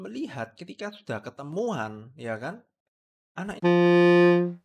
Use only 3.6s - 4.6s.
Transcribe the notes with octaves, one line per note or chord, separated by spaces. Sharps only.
F3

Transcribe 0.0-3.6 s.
melihat ketika sudah ketemuan, ya kan? Anak